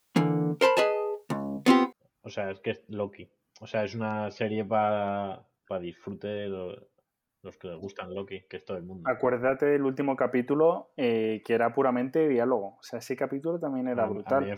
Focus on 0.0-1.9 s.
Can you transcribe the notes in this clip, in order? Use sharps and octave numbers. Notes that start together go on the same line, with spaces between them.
D3 E3 A#3
A#4 C5 A5 B5
G#4 B4 D#5 G#5 A5
C#2
B3 C4 F4 G4